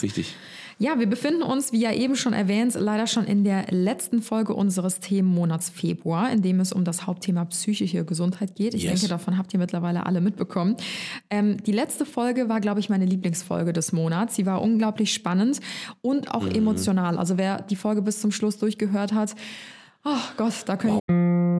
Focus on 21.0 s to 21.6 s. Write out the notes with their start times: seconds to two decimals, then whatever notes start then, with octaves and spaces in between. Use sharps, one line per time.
21.09 F3